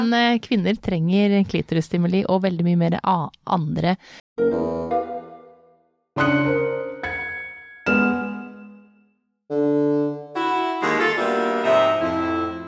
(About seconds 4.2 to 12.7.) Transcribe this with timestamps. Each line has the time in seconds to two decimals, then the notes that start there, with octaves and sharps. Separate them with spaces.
4.38 F#1 A#4
4.51 E2 C5
4.91 G4 B4 F5
6.16 C#3 D4 C6 D#6 F#6 C#7
6.45 A#4 C5
7.03 G#6 C#7
7.86 G#3 B3 F6 E7
9.50 D3
10.36 E4 F#4
10.82 D#2 G#3
11.00 F4 A4
11.17 G3 A#3 B3 D4 F#4 E5
11.64 G#2 C3 F3 D#4 E5
12.01 F2 A2 E4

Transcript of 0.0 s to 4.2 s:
Men eh, kvinner trenger klitorisstimuli og veldig mye mer andre